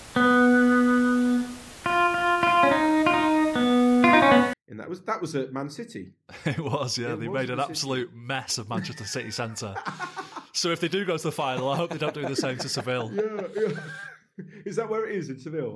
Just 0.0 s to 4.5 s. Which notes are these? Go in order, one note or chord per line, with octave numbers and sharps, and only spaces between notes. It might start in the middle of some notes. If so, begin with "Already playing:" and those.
B3
F4
F4
F4
C#4
D#4
F4
D#4
B3
F4
D#4
C#4
B3